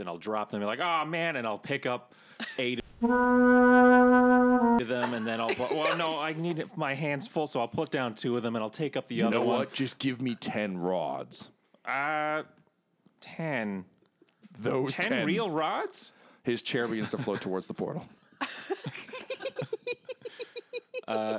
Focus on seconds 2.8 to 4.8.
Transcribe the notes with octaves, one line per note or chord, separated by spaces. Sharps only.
A#3
B3
A#3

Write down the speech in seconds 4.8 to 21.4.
of them and then I'll. Put, Well, no, I need my hands full, so I'll put down two of them and I'll take up the other. you other know one. what? Just give me ten rods. Uh, ten. Those Ten, 10. real rods? His chair begins to float towards the portal. Uh,